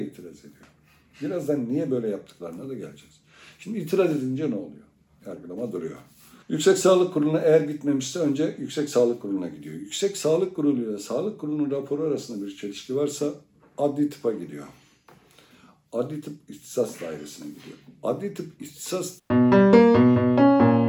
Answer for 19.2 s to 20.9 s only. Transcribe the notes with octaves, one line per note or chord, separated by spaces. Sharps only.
B2
G3
A#3
B2
B2
C#4
A#2